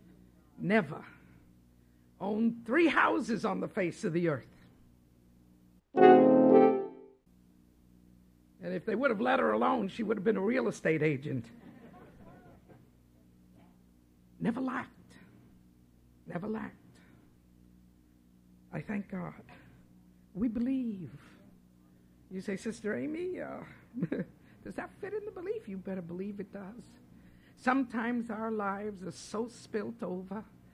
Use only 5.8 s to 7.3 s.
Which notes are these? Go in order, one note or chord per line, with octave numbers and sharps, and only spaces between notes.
C#3 F3 A3 C4 D#4 F#4 G#4
G4 A4